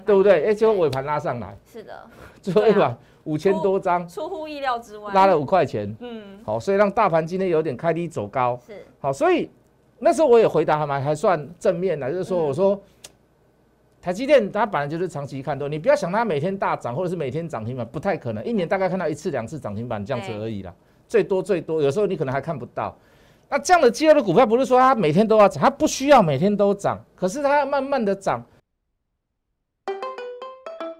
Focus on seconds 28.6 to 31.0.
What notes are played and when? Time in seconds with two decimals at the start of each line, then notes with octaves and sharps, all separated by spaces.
29.88 G4
30.02 C5
30.18 B4
30.42 C5
30.66 E5
30.80 E4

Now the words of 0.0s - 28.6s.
对不对？哎，结果尾盘拉上来，是的，最后一对啊。盘五千多张，出乎意料之外，拉了五块钱，嗯。好，所以让大盘今天有点开低走高，是。好，所以那时候我也回答还蛮还算正面的，就是说嗯。我说。台积电它本来就是长期看多，你不要想它每天大涨或者是每天涨停板，不太可能，一年大概看到一次两次涨停板这样子而已啦，最多最多，有时候你可能还看不到。那这样的机会的股票不是说它每天都要涨，它不需要每天都涨，可是它要慢慢的涨，